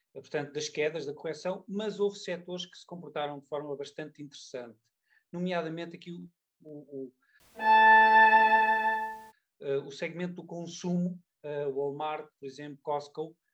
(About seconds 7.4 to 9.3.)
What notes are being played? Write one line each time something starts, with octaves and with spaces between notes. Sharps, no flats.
A3 A5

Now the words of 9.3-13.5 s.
o, o segmento do consumo, uh, Walmart, por exemplo, Costco, um,